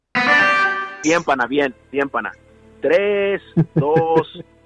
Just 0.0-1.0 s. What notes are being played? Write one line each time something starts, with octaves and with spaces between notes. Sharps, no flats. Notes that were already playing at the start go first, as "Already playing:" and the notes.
B3
D4
G4